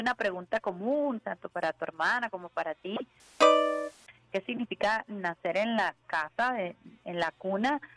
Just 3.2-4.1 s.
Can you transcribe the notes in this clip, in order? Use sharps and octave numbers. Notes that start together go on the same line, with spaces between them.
D#4 B4 D5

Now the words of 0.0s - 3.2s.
una pregunta común tanto para tu hermana como para ti